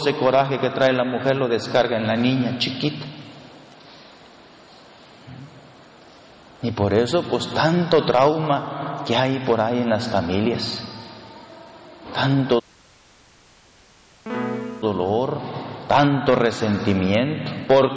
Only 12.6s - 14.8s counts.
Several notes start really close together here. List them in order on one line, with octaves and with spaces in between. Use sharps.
A3 B3 B2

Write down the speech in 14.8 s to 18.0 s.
dolor, tanto resentimiento. ¿Por